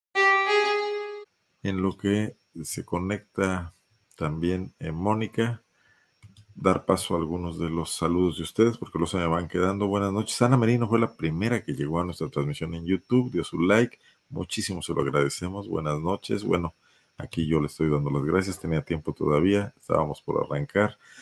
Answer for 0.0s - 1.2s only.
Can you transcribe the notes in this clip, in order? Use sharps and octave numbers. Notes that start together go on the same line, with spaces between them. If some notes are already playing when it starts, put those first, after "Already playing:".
G4
G#4